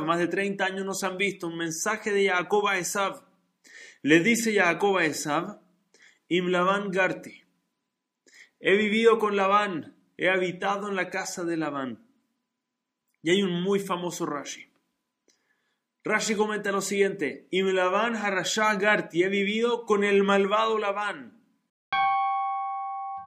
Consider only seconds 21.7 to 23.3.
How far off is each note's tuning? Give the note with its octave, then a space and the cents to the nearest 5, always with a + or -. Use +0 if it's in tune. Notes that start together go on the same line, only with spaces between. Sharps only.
G5 +0 C#6 +0